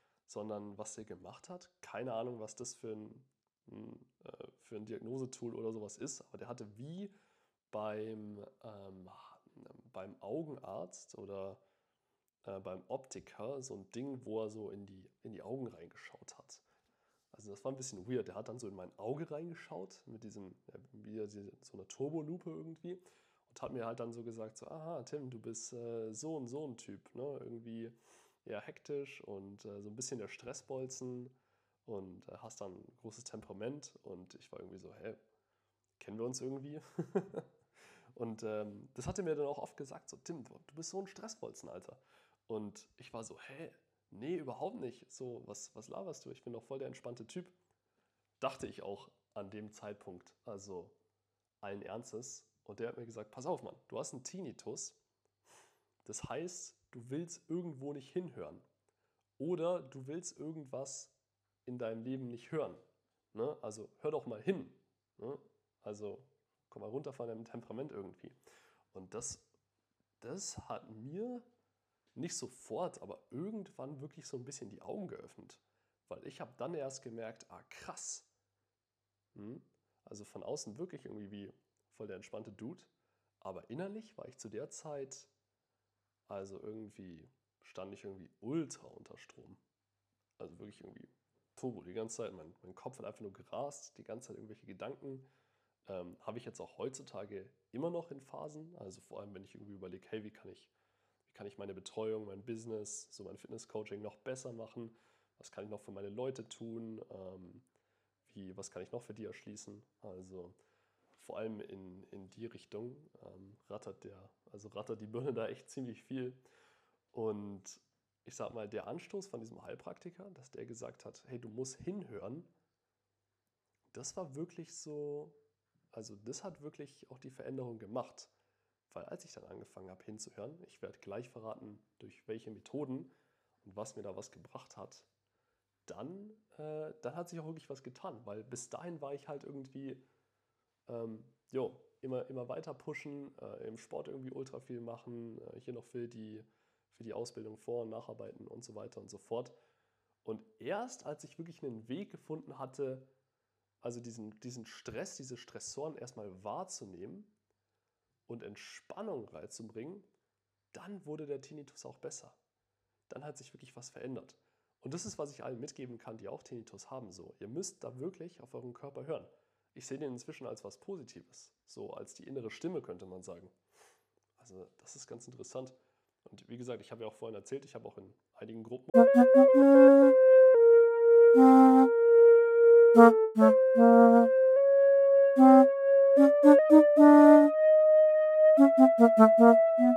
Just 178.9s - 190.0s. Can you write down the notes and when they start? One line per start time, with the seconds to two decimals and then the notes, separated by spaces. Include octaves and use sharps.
178.94 A#3 C5
179.07 C#5
179.14 B3
179.21 C5
179.34 C4 C#5
179.48 C5
179.54 C#4
179.62 C#5
179.75 C5
179.88 C#5
180.02 C5
180.54 A#4
181.35 C4
182.95 A#3 A4
183.36 A3
183.41 C#5
183.49 C5
183.76 A#3
184.56 C#5
185.37 C4
186.17 C#4 D5
186.43 D4 C#5
186.59 D#5
186.70 D#4 D5
186.97 D4 D#5
188.57 C#4 E5
188.77 C4
188.98 A#3
189.17 A3
189.38 A#3
189.78 B3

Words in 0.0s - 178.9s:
sondern was er gemacht hat. Keine Ahnung, was das für ein, äh, für ein Diagnosetool oder sowas ist, aber der hatte wie beim, ähm, beim Augenarzt oder äh, beim Optiker so ein Ding, wo er so in die, in die Augen reingeschaut hat. Also das war ein bisschen weird. Der hat dann so in mein Auge reingeschaut mit diesem, wie so einer Turbolupe irgendwie und hat mir halt dann so gesagt, so, aha, Tim, du bist äh, so und so ein Typ, ne? irgendwie eher hektisch und äh, so ein bisschen der Stressbolzen und äh, hast dann ein großes Temperament und ich war irgendwie so, hä, kennen wir uns irgendwie? und ähm, das hat er mir dann auch oft gesagt, so, Tim, du bist so ein Stressbolzen, Alter. Und ich war so, hä, nee, überhaupt nicht. So, was, was laberst du? Ich bin doch voll der entspannte Typ. Dachte ich auch an dem Zeitpunkt. Also allen Ernstes. Und der hat mir gesagt, pass auf, Mann, du hast einen Tinnitus. Das heißt, du willst irgendwo nicht hinhören. Oder du willst irgendwas in deinem Leben nicht hören. Ne? Also hör doch mal hin. Ne? Also komm mal runter von deinem Temperament irgendwie. Und das, das hat mir nicht sofort, aber irgendwann wirklich so ein bisschen die Augen geöffnet. Weil ich habe dann erst gemerkt, ah krass. Hm? Also von außen wirklich irgendwie wie voll der entspannte Dude. Aber innerlich war ich zu der Zeit Also irgendwie stand ich irgendwie ultra unter Strom. Also wirklich irgendwie Turbo die ganze Zeit. Mein, mein Kopf hat einfach nur gerast, die ganze Zeit irgendwelche Gedanken. Ähm, Habe ich jetzt auch heutzutage immer noch in Phasen. Also vor allem, wenn ich irgendwie überlege, hey, wie kann ich, kann ich meine Betreuung, mein Business, so mein Fitnesscoaching noch besser machen? Was kann ich noch für meine Leute tun? Ähm, wie, was kann ich noch für die erschließen? Also vor allem in, in die Richtung ähm, rattert der, also rattert die Birne da echt ziemlich viel. Und ich sag mal, der Anstoß von diesem Heilpraktiker, dass der gesagt hat, hey, du musst hinhören, das war wirklich so, also das hat wirklich auch die Veränderung gemacht. Weil als ich dann angefangen habe hinzuhören, ich werde gleich verraten, durch welche Methoden und was mir da was gebracht hat, dann, äh, dann hat sich auch wirklich was getan. Weil bis dahin war ich halt irgendwie ähm, jo, immer, immer weiter pushen, äh, im Sport irgendwie ultra viel machen, äh, hier noch für die, für die Ausbildung vor- und nacharbeiten und so weiter und so fort. Und erst als ich wirklich einen Weg gefunden hatte, also diesen, diesen Stress, diese Stressoren erstmal wahrzunehmen und Entspannung reinzubringen, dann wurde der Tinnitus auch besser. Dann hat sich wirklich was verändert. Und das ist, was ich allen mitgeben kann, die auch Tinnitus haben. So, ihr müsst da wirklich auf euren Körper hören ich sehe den inzwischen als was Positives, so als die innere Stimme könnte man sagen. Also das ist ganz interessant. Und wie gesagt, ich habe ja auch vorhin erzählt, ich habe auch in einigen Gruppen